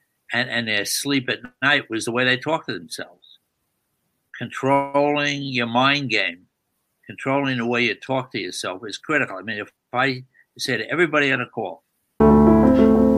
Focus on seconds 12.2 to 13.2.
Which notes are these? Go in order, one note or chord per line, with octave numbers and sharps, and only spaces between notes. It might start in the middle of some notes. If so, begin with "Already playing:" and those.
Already playing: D2 A3
A3
E4
C4
A3
C4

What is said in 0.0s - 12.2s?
and, and their sleep at night was the way they talk to themselves. Controlling your mind game, controlling the way you talk to yourself is critical. I mean, if I say to everybody on the call,